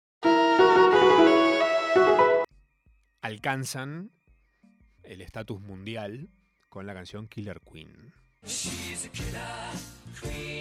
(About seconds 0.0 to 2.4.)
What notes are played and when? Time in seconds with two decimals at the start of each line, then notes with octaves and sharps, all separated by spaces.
0.24 E4 A#4
0.59 F#4
0.76 F#4
0.92 G#4 B4
1.02 F#4
1.10 G#4
1.18 E4
1.27 C#5
1.61 E5
1.96 F#4
2.07 G#4
2.19 B4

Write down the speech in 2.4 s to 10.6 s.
alcanzan el estatus mundial con la canción Killer Queen.